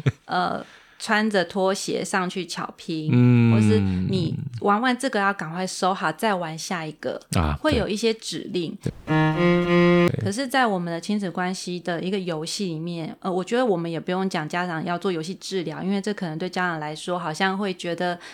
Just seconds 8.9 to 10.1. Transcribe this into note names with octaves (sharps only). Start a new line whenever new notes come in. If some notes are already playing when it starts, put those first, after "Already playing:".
D#3
F3
F3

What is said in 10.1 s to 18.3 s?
可是，在我们的亲子关系的一个游戏里面，呃，我觉得我们也不用讲家长要做游戏治疗，因为这可能对家长来说好像会觉得